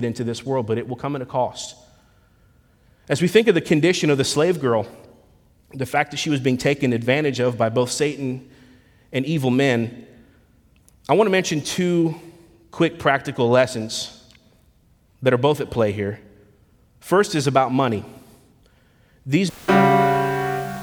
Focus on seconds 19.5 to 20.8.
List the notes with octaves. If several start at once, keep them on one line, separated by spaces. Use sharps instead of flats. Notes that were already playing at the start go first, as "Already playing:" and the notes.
C#3 G3 F#4